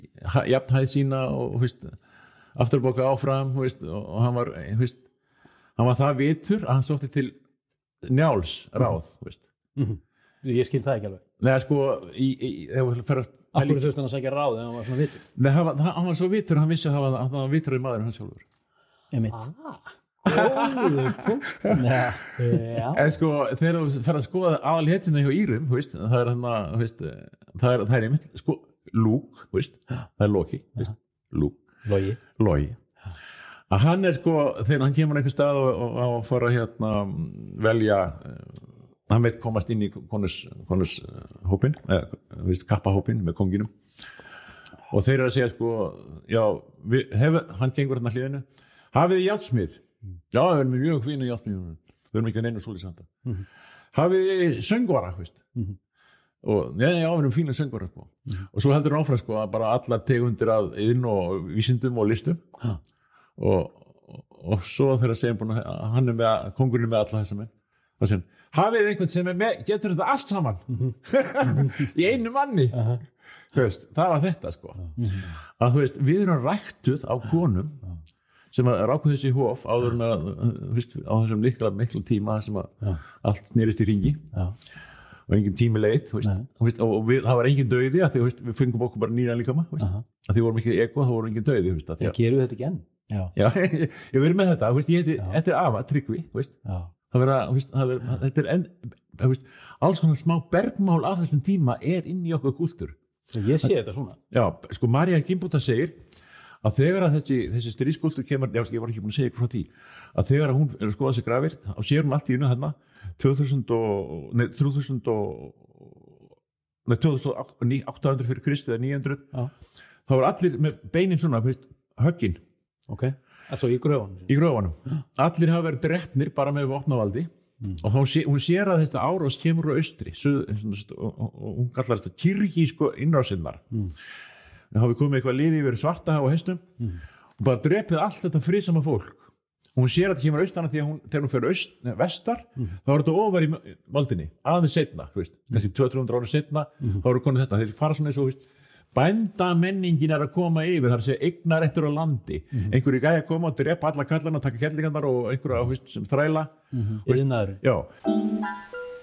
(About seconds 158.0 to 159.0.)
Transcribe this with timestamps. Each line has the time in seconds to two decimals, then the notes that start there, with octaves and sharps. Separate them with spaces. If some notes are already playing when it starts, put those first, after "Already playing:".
158.04 G#3 A3 D#4 F#4 E5 G5
158.42 G#5 B5 F6 G6 A6
158.73 B4 F6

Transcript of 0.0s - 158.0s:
jafnhæð sína og veist, afturbóka áfram veist, og, og hann var veist, hann var það vitur að hann sótti til njáls ráð veist. ég skil það ekki alveg. Nei, sko, í- þurfti hann að sækja ráð en hann var svona vitur? Nei, hann var, hann var svo vitur, hann vissi að hann var, hann var vitur í maður hann sjálfur. Einmitt. Góður punkt Já, Já, En sko, þegar þú fer að skoða aðal hetjuna hjá Írum, þú veist, það er hann að, veist, það er, það er einmitt, sko, Lúk, þú veist, það er Loki, þú veist, Lúk, logi Logi. Að hann er sko, þegar hann kemur einhver stað og, og, og fór að hérna velja, eh, hann veit komast inn í konus, konus eh, eða, veist, kappahópin með konginum. Og þeir eru að segja sko, já, við, hef, hann gengur hérna hliðinu, hafið þið játtsmið? Já, við erum mjög fínu játtsmið, við erum ekki að neina svolítið samt. Hafið þið söngvara, veist? Og já, já, við erum fínu söngvara, sko. Og svo heldur hann áfram, sko, að bara allar tegundir af inn og vísindum og listum. Og, og, og svo þegar að segja að hann er með, kongurinn er með alla þessa menn. Það hann, hafið einhvern sem er með, getur þetta allt saman í einu manni. Þú veist, það var þetta sko að þú veist, við erum ræktuð á konum sem að ráku þessi hóf áður að, þú veist, á þessum mikla, mikla tíma sem að allt snýrist í ringi Já. Og engin tími leið veist, og við, það var engin döiði að því, veist, við fengum okkur bara nýjan líka maður að því vorum ekki ego, það voru engin döiði þú veist, að því að, Gerum við þetta ekki enn? já, já, ég, verið með þetta ég heiti, þetta er afa, tryggvi það það þetta er enn, alls konar smá bergmál af þessum tíma er inn í okkur gúltur ég sé þetta svona. Já, sko Marja Gimbúta segir að þegar að þessi, þessi stríðskultur kemur, já, ég var ekki búin að segja ykkur frá því að þegar að hún er að skoða þessi grafir og sér hún allt í unna hérna 2000 og, nei, 3000 og nei, 2800 fyrir Kristi eða 900 Já. þá var allir með beinin svona, höggin. Ok, altså í gröfunum? Í gröfunum. Allir hafa verið drefnir bara með vopnavaldi. Og þá sé, hún sér að þetta árás kemur á austri og, og, og hún kallar þetta kyrkísku innrásinnar mm. Það hafi komið eitthvað liði yfir svarta og hestum og bara drepið allt þetta frísama fólk. Og hún sér að þetta kemur austana því að hún, þegar hún fer nei, vestar þá er þetta ofar í valdinni. Aðeins setna, þú veist, kannski 200-300 ára setna þá eru konið þetta, þeir fara svona eins og þú veist, bændamenningin er að koma yfir, það er að segja eignar eftir á landi. Einhverju gæja að koma og drepa alla kallana, taka kellingarnar og einhverju þú veist, sem þræla. Yðnaðurinn Já,